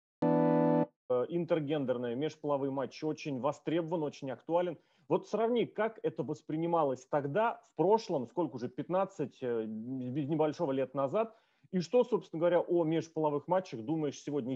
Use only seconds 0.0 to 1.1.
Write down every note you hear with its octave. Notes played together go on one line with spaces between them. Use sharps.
E3 B3 D4